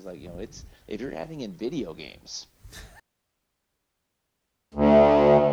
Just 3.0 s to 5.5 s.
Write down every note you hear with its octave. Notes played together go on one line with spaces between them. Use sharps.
D2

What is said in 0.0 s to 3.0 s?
like, "You know, it's if you're adding in video games,